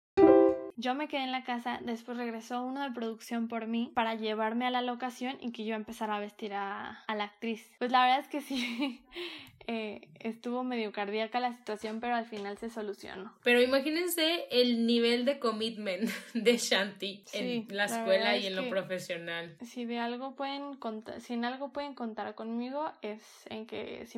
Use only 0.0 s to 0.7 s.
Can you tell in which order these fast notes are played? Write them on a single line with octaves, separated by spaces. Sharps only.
G4 E4 C5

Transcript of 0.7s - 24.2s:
Yo me quedé en la casa, después regresó uno de producción por mí para llevarme a la locación y que yo empezara a vestir a, a la actriz. Pues la verdad es que sí, eh, estuvo medio cardíaca la situación, pero al final se solucionó. Pero imagínense el nivel de commitment de Shanti en la escuela y en lo profesional. Si de algo pueden contar, si en algo pueden contar conmigo es en que si